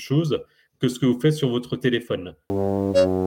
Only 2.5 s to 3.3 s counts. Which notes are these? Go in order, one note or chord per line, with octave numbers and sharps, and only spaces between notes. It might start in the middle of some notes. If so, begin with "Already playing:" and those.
Already playing: G2
F#2 C#5